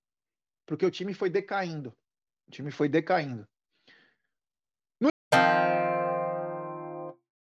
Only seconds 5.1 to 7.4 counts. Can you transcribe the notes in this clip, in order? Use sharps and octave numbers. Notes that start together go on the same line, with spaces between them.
D#3 F3 C4